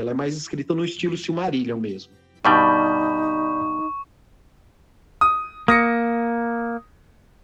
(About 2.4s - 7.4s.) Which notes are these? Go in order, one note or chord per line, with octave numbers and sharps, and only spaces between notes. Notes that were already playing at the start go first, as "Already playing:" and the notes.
G2 B2 G3 D#4 D5 B5 C#6 G6
D#6
A#3 D#6 A#6 C#7